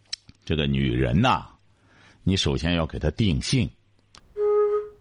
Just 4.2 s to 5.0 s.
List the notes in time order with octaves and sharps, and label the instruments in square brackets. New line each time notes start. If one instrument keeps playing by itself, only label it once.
[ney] G#4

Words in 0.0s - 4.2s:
这个女人呐，你首先要给她定性。